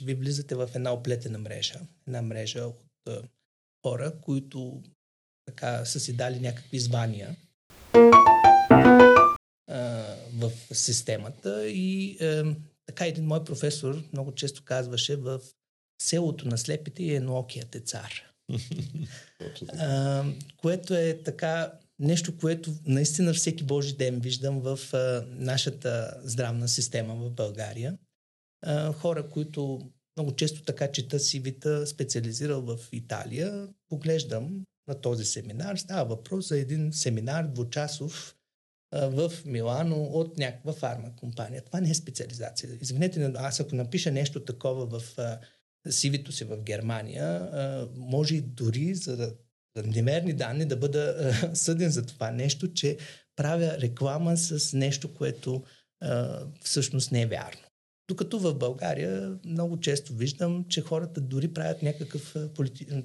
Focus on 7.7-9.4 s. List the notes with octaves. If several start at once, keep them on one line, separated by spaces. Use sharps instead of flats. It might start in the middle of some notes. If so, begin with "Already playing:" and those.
A#3
C#6
A5
G5
C2
B3
B4
D6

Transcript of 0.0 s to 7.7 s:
вие влизате в една оплетена мрежа. Една мрежа от а, хора, които така са си дали някакви звания